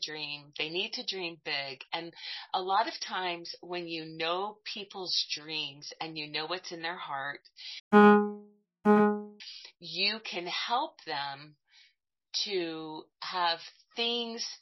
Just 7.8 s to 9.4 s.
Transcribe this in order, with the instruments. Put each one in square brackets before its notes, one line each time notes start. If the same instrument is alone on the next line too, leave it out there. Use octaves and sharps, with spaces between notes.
[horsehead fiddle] G#3
G#3